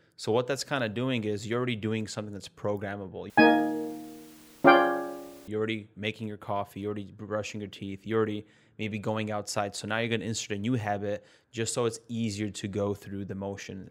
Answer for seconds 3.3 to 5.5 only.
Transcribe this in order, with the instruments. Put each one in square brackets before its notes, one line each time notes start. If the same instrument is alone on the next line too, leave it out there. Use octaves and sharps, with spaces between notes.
[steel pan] A#3 D#4 G#5
C#4 F4 D5 F5 G5